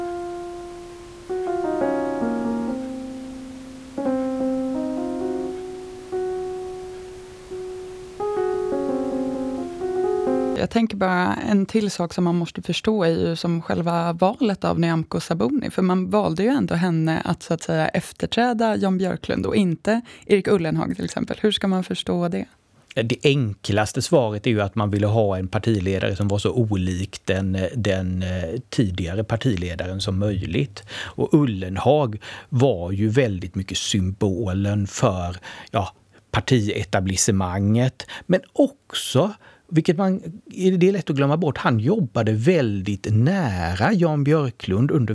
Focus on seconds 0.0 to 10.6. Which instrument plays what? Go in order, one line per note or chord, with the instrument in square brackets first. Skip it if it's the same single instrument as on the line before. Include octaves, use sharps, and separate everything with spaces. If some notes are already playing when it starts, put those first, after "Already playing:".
Already playing: [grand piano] F4
F#4
F4
D#4
C#4
A#3
A#3
C4
C#4
C4
C4
D#4
F4
F#4
F#4
F#4
G#4
F#4
F#4
C#4
C4
C4
C4
F4
F#4
F#4
G#4
C4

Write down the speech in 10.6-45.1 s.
Jag tänker bara en till sak som man måste förstå är ju som själva valet av Nyamko Sabuni. För man valde ju ändå henne att så att säga efterträda Jan Björklund och inte Erik Ullenhag till exempel. Hur ska man förstå det? Eh, det enklaste svaret är ju att man ville ha en partiledare som var så olik den, eh, den eh, tidigare partiledaren som möjligt. Och Ullenhag var ju väldigt mycket symbolen för ja, partietablissemanget, men också vilket man, det är lätt att glömma bort, han jobbade väldigt nära Jan Björklund under